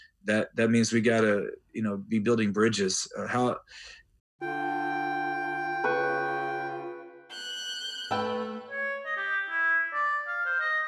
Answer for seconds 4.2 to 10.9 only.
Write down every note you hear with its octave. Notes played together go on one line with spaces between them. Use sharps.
D3 F4 G5
C#3 B4 C#6
F#6 G6
A3 A4 B4 G5
C#5
D#5
G4
E4
D5
F5
C5
D#5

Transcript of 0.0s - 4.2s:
that that means we got to you know be building bridges uh, how